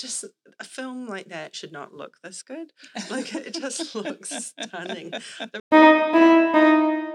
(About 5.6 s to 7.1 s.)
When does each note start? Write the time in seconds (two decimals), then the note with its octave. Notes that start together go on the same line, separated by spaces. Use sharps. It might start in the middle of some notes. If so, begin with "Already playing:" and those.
5.72 D#4
6.14 E4
6.54 D#4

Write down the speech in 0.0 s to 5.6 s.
just a film like that should not look this good. Like it just looks stunning. The